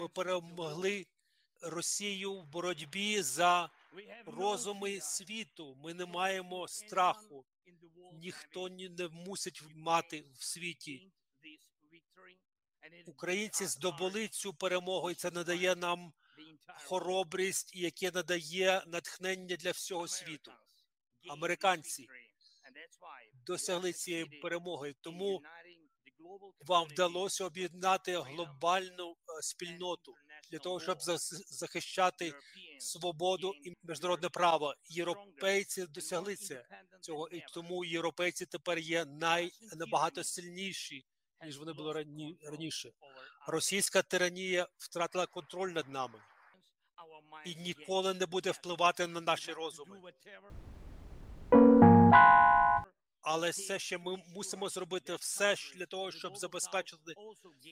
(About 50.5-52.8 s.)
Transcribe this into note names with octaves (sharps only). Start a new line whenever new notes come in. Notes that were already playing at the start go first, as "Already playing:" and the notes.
A#3 C#4 B4
G#2 F3 A#3 G#5
F5 G#5 B5 C6 F#6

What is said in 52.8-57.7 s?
Але все ще ми мусимо зробити все для того, щоб забезпечити,